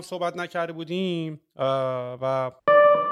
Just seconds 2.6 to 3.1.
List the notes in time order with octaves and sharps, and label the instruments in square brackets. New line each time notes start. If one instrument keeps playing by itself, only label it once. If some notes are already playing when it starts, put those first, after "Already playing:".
[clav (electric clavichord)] D5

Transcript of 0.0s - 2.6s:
صحبت نکرده بودیم و